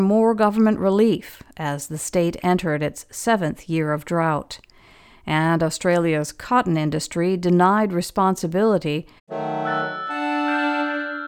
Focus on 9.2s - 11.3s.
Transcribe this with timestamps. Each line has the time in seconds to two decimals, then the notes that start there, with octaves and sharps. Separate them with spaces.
9.30 D#3 F#3 A3
9.65 E6 F#6 A6
10.10 D4 F#5 A5
10.47 F6 G6 A6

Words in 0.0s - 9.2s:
more government relief as the state entered its seventh year of drought. And Australia's cotton industry denied responsibility